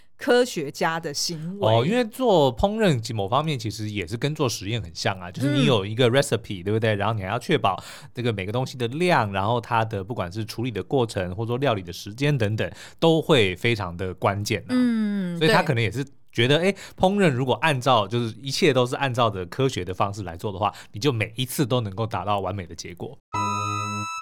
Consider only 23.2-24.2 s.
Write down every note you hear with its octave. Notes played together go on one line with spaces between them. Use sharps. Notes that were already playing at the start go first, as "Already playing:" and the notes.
G#2 B5 D#6 E6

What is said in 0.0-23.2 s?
科学家的行为哦，因为做烹饪某方面其实也是跟做实验很像啊，就是你有一个 recipe，、嗯、对不对？然后你还要确保这个每个东西的量，然后它的不管是处理的过程，或者说料理的时间等等，都会非常的关键、啊、嗯，所以他可能也是觉得，哎，烹饪如果按照就是一切都是按照的科学的方式来做的话，你就每一次都能够达到完美的结果。